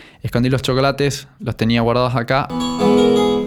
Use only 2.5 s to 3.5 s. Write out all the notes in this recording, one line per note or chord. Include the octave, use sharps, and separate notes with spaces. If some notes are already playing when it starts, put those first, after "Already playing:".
Already playing: E3 B3
C#5
G#2 E3 B3
A#4
G#4